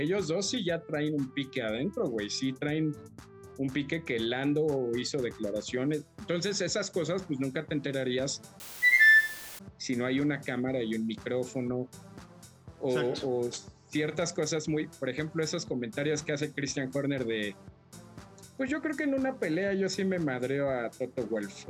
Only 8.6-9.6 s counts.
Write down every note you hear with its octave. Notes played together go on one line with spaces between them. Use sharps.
B6
C7
A6